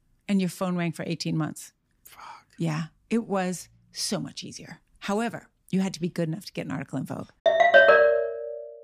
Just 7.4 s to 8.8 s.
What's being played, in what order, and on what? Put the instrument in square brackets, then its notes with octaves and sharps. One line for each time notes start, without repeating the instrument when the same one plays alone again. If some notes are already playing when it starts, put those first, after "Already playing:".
[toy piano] E5
F5
C#5 E5
A#4 D5